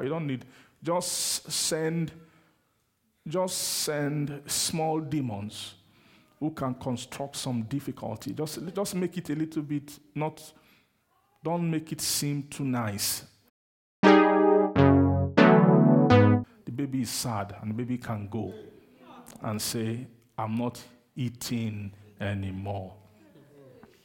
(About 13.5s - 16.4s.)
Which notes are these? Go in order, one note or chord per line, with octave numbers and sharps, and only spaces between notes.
G3 D#4 G4 G#4
F#2 C#3
D3 E3 F#3 A3 B3
G#2 B3